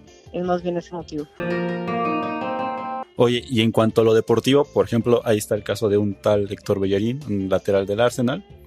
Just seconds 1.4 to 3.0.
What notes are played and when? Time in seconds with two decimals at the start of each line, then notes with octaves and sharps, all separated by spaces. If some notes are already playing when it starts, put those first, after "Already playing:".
Already playing: F3 A#3
1.50 A#4
1.69 A#4
1.88 A#3
2.05 D#4
2.23 D#4
2.41 C4
2.59 C4
2.78 C4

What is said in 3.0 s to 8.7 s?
Oye, y en cuanto a lo deportivo, por ejemplo, ahí está el caso de un tal Héctor Bellerín, un lateral del Arsenal.